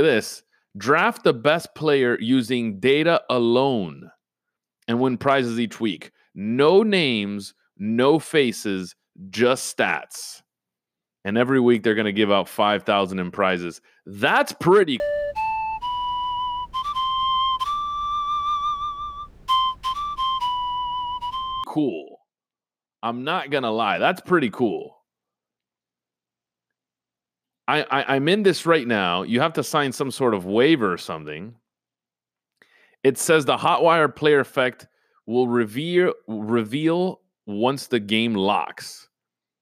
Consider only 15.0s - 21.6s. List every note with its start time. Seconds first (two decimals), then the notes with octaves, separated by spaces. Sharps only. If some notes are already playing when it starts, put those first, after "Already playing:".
Already playing: D5
15.35 A5
15.81 B5
16.73 C6
16.83 D6
16.94 C6
17.60 C6
17.65 D6
19.48 C6
19.84 C6
19.95 D6
20.17 C6
20.40 B5
21.21 B5
21.32 C6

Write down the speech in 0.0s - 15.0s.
at this draft the best player using data alone and win prizes each week no names, no faces, just stats. And every week they're going to give out 5,000 in prizes. That's pretty